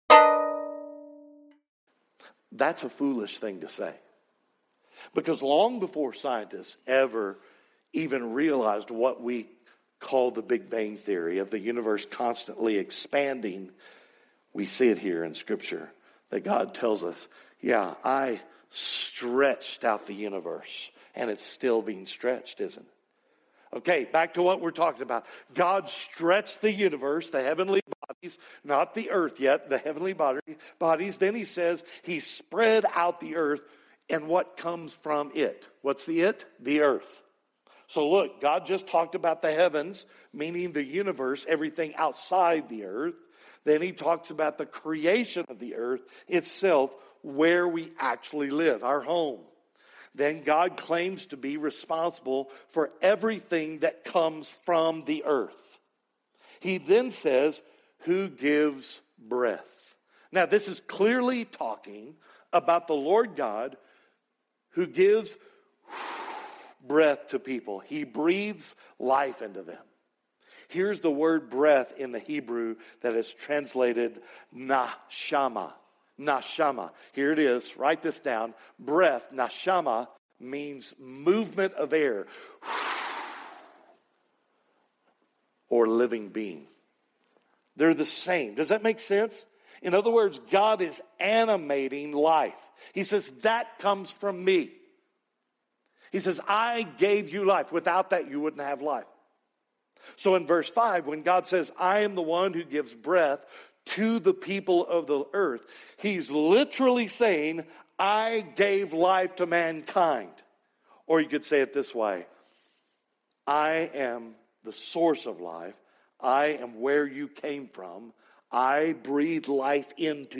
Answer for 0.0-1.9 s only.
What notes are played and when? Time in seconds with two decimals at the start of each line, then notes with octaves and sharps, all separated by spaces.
0.10 D4 A#4 B4 D#5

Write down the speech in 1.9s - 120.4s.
That's a foolish thing to say. Because long before scientists ever even realized what we call the Big Bang Theory of the universe constantly expanding, we see it here in Scripture that God tells us, yeah, I stretched out the universe, and it's still being stretched, isn't it? Okay, back to what we're talking about. God stretched the universe, the heavenly bodies, not the earth yet, the heavenly bodies. Then he says he spread out the earth and what comes from it. What's the it? The earth. So look, God just talked about the heavens, meaning the universe, everything outside the earth. Then he talks about the creation of the earth itself, where we actually live, our home then God claims to be responsible for everything that comes from the earth. He then says, Who gives breath? Now, this is clearly talking about the Lord God who gives breath to people. He breathes life into them. Here's the word breath in the Hebrew that is translated nashama. Nashama. Here it is. Write this down. Breath, nashama, means movement of air or living being. They're the same. Does that make sense? In other words, God is animating life. He says, That comes from me. He says, I gave you life. Without that, you wouldn't have life. So in verse 5, when God says, I am the one who gives breath to the people of the earth. He's literally saying, I gave life to mankind. Or you could say it this way I am the source of life. I am where you came from. I breathe life into